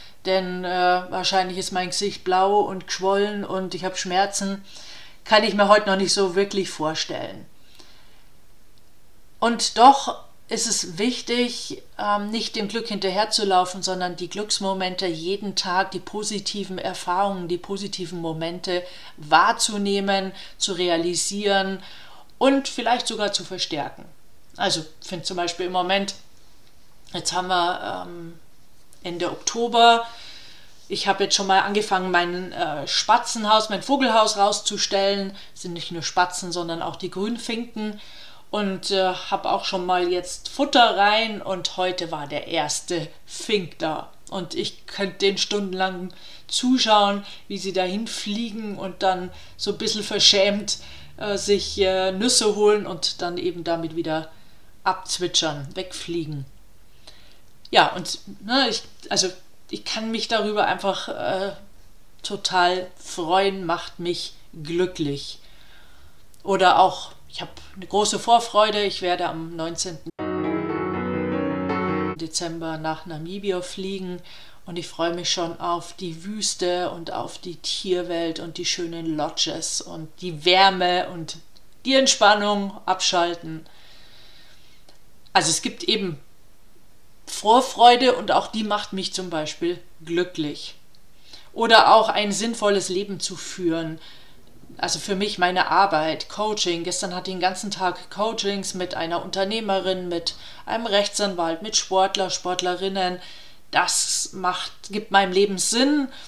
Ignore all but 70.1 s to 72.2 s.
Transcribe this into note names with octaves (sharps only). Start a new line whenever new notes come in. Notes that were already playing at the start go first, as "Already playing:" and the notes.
F#2 D#4 F#4
D#3
E4 G#4
D#3
F#4 A4
F#2
F#2 B3
D#3
D#3 C#4
F#2
F#2 F#4 A4
D#3